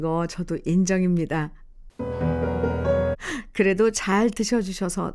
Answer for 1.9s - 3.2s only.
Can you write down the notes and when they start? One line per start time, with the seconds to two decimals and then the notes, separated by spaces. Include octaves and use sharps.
1.99 E1 B4
2.20 E2 B4
2.42 F#3 A#4
2.63 E1 A#4
2.85 F#3 C#5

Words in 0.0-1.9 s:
거 저도 인정입니다.